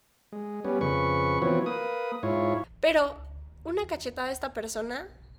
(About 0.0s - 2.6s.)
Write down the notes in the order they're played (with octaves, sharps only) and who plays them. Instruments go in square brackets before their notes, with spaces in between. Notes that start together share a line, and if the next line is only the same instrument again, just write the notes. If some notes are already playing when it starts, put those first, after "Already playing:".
[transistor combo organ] G#3
G3 B3 C#4
F2 C#3 B4 C#6
E3 F3 B3 C4 F#4 C#5
A#3 B4 D#6
G#2 E4 F4 C#5